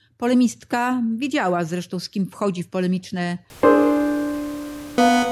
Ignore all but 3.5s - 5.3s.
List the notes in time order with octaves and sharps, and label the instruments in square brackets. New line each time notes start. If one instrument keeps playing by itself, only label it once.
[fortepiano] D4 G#4 C5 [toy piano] E4 A#4 C6
[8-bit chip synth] B3 [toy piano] B4 F5 A#5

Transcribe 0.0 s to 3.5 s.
polemistka wiedziała zresztą, z kim wchodzi w polemiczne